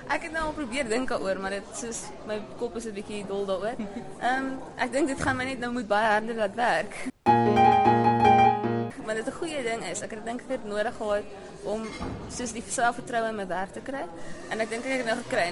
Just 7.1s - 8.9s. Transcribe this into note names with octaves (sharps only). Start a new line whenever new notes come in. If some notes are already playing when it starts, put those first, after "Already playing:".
A#2 G#5
G#3
G5
G#3 G#5
G5
A#2 G#5
A#2 G#5
G#5
G#3 G5
G5
G#3 G#5
A#2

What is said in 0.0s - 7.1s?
ek het nou al probeer dink daaroor, maar dit soos my kop is 'n bietjie dol daaroor. Ehm um, ek dink dit gaan my net nou moet baie harder laat werk.